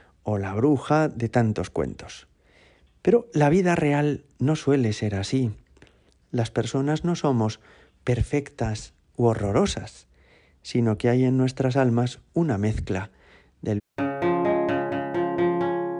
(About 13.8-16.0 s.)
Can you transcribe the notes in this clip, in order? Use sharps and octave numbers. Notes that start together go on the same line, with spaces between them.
C#3
F3
G#3
C#3
C#3
F3
F3
C#4